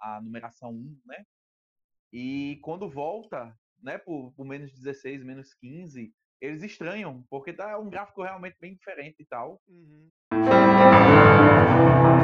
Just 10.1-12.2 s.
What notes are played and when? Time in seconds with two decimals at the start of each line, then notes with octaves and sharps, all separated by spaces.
10.31 A2
10.47 G3 C4
10.61 A2
10.78 G3 C4
10.92 A1
11.08 G2 D3
11.24 A1
11.39 G2 D3
11.54 E2
11.70 C3 E3
11.86 E2
12.01 C3 E3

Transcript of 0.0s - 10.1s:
a numeração 1, né? E quando volta, né, por, por menos 16, menos 15, eles estranham, porque tá um gráfico realmente bem diferente e tal. Uhum.